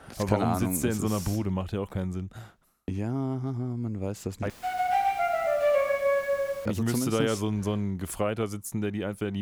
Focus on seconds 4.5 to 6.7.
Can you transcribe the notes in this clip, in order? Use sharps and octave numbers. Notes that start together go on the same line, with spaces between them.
F#5
F#5
G5
G5
F5
E5
D5
D5
C#5